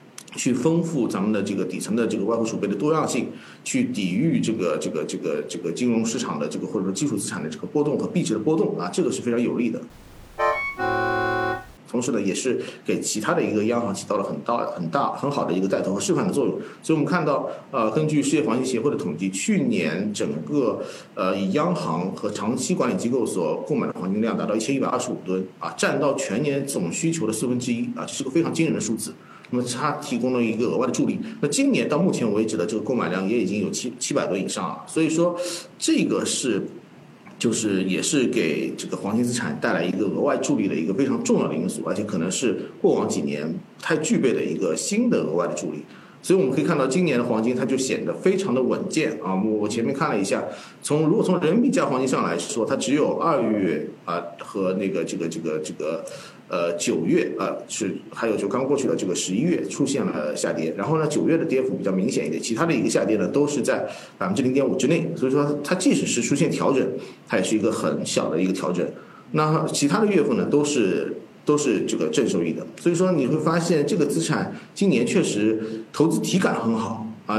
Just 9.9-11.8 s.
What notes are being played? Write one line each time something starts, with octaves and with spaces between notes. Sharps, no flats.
F4 A4 D5 D#5 G5
C#6
A2 C4 F#4